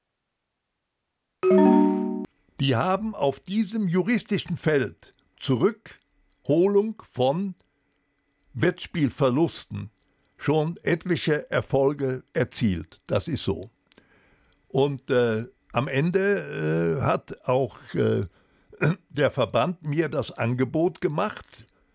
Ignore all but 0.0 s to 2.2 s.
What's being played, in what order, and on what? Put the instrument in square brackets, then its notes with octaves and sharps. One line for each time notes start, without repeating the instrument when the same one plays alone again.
[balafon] F#4
G3
D4
A#3
D4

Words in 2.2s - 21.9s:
die haben auf diesem juristischen Feld Zurückholung von Wettspielverlusten schon etliche Erfolge erzielt. Das ist so. Und äh, am Ende äh, hat auch äh, der Verband mir das Angebot gemacht,